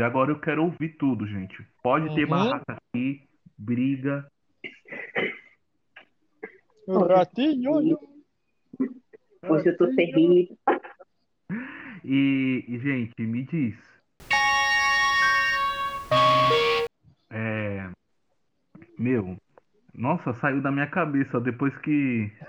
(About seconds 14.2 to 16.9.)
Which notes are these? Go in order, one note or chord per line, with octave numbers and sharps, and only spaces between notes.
C#5 G#5 A#6 C#7
G6
C3 C#4 D#5 C#6
G4 A#4 C#5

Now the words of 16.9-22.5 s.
É, meu, nossa, saiu da minha cabeça depois que.